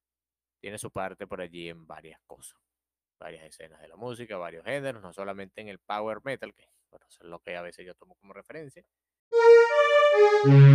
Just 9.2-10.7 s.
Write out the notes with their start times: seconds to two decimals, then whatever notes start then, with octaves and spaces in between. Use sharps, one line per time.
9.31 A#4
9.68 D5
10.11 G#4
10.43 C#3